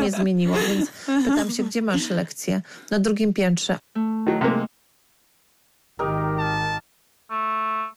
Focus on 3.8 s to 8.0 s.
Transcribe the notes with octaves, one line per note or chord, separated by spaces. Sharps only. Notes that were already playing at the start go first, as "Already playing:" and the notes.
A3
D#3 F#3
C3 G#3 A#3 D#4
G#1 D#3 D#4 G4 A#4
A5
A3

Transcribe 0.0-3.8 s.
nie zmieniło, więc pytam się, gdzie masz lekcję? Na drugim piętrze,